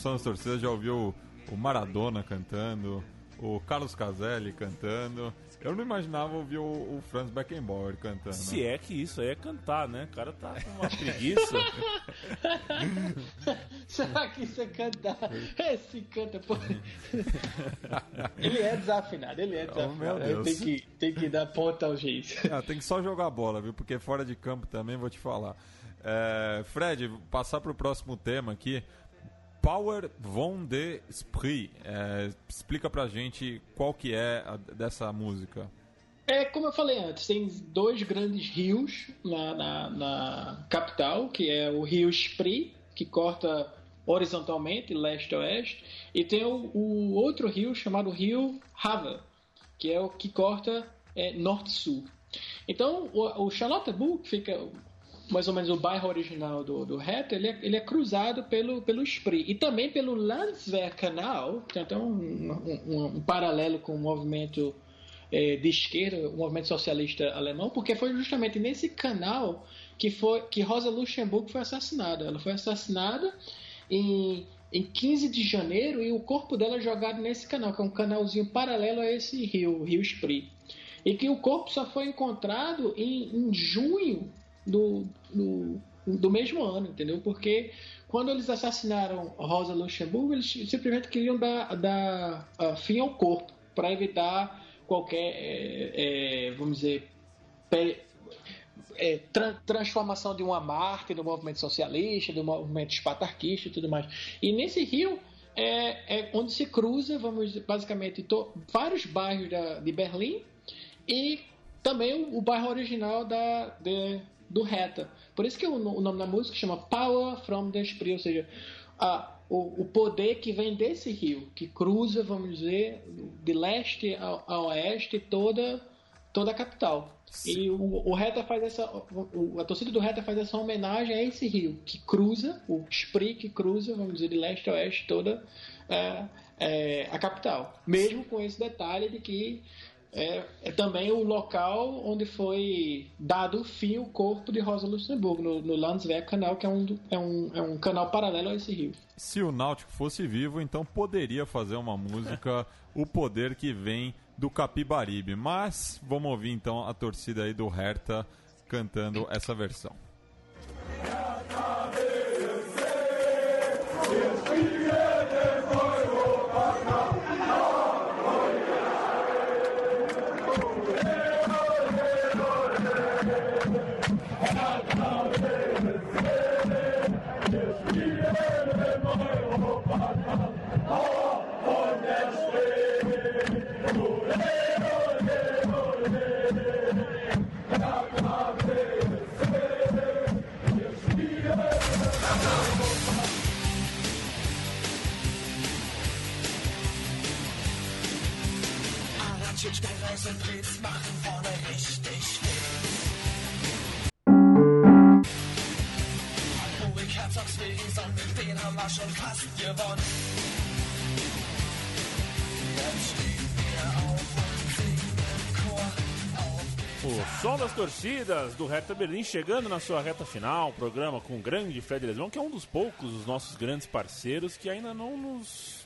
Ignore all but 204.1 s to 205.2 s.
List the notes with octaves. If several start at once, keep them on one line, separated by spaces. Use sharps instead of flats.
G3 C#4
D3
G3 C#4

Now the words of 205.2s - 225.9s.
Ruhig denen haben wir schon fast gewonnen. Jetzt stehen wir auf und singen im Chor. O som das torcidas do Hertha Berlim chegando na sua reta final, um programa com o grande Fred Lesão, que é um dos poucos dos nossos grandes parceiros que ainda não nos